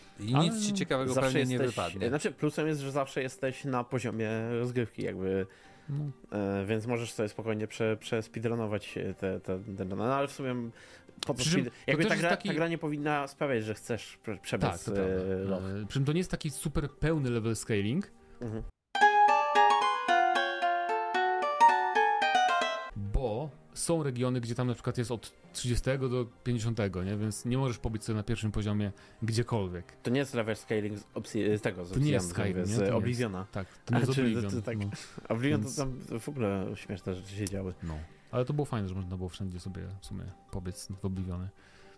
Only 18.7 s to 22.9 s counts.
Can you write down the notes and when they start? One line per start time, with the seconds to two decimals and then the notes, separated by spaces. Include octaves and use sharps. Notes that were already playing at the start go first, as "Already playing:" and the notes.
18.95 G5
19.01 G#4 G#5
19.28 D5 A5
19.55 G#4 A#5
19.70 C#6
19.81 B4 C6
20.08 F4 F#5
20.35 C#5 G5
20.62 F4
20.89 A4
21.14 F#4
21.42 D5
21.60 A#5
21.68 F#4 A5
21.95 A4 G#5
22.22 D#5 G5
22.35 F#5
22.48 C5 F5
22.61 E5